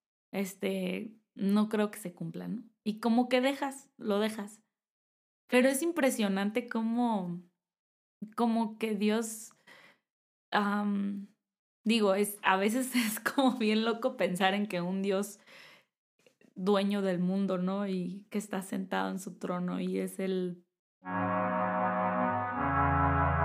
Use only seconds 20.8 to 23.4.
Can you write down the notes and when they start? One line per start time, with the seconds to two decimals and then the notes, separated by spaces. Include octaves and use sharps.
21.04 G#2 F#3 C#4
21.41 B3
21.79 B3
22.17 B3
22.54 E2 C#3 E3 C#4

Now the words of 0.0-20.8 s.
este, no creo que se cumpla, ¿no? Y como que dejas, lo dejas. Pero es impresionante cómo, como que Dios, am, digo, es, a veces es como bien loco pensar en que un Dios dueño del mundo, ¿no? Y que está sentado en su trono y es el